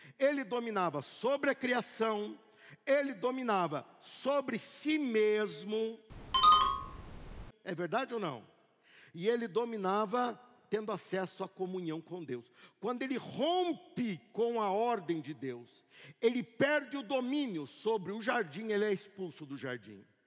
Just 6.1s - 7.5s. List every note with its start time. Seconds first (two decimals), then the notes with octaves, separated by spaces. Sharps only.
6.34 C6
6.43 D#6
6.52 C6
6.61 C#6